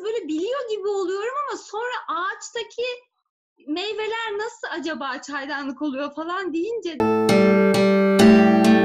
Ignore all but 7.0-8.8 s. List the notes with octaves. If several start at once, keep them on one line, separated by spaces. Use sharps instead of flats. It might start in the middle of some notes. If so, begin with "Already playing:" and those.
Already playing: A2 A4
G3
G3
A2 G4
A3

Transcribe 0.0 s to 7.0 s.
böyle biliyor gibi oluyorum ama sonra ağaçtaki meyveler nasıl acaba çaydanlık oluyor falan deyince